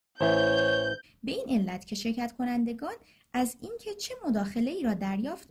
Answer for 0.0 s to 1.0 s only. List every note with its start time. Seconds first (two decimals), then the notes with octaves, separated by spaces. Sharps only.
0.21 A1 E3 C5 C#5 G6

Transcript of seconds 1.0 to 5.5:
به این علت که شرکت کنندگان از اینکه چه مداخله ای را دریافت